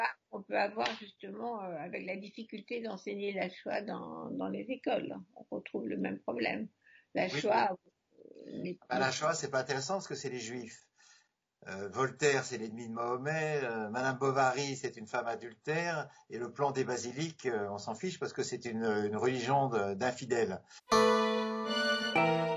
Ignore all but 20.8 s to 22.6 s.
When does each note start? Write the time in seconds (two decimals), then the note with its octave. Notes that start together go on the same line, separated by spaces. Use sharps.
20.92 A3 B4 D6
21.65 A#3 D5 F#6
22.16 E3 A#4 E5 G5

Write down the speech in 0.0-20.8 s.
On peut avoir justement, euh, avec la difficulté d'enseigner la Shoah dans, dans les écoles, on retrouve le même problème. La Shoah. Euh, bah, la Shoah, c'est pas intéressant parce que c'est les Juifs. Euh, Voltaire, c'est l'ennemi de Mahomet. Euh, Madame Bovary, c'est une femme adultère. Et le plan des basiliques, euh, on s'en fiche parce que c'est une, une, religion d'infidèles.